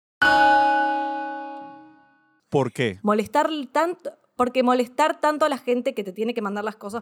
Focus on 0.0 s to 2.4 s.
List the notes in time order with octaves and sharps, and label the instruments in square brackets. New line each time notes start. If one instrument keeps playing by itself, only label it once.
[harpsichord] C#4 D#4 [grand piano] F#6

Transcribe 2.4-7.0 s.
¿Por qué? Molestar tanto, porque molestar tanto a la gente que te tiene que mandar las cosas